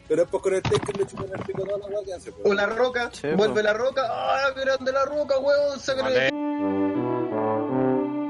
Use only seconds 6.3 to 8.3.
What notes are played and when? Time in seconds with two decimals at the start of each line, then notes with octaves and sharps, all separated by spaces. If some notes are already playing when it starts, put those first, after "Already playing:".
Already playing: D4
6.60 G2
6.95 B2 E4
7.32 A2 D4
7.69 C3